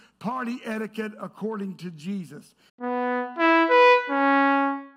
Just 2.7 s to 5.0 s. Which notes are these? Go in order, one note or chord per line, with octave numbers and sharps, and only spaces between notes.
B3
E4
B4
C#4